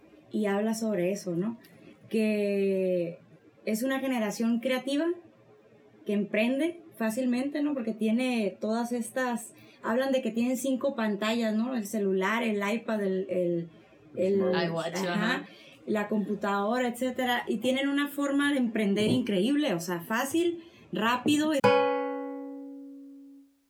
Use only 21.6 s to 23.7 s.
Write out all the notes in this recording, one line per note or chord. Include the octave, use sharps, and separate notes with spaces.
C#4 B4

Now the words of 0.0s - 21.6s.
y habla sobre eso, ¿no? Que es una generación creativa que emprende fácilmente, ¿no? Porque tiene todas estas, hablan de que tienen cinco pantallas, ¿no? El celular, el iPad, el... el, el la computadora, etcétera, y tienen una forma de emprender increíble, o sea, fácil, rápido y